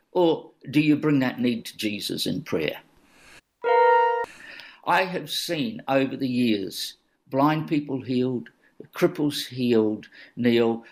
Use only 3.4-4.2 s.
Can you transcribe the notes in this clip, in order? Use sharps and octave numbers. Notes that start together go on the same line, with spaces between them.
A#4 B4 F5 A#5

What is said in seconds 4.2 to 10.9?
I have seen over the years blind people healed, cripples healed, Neil.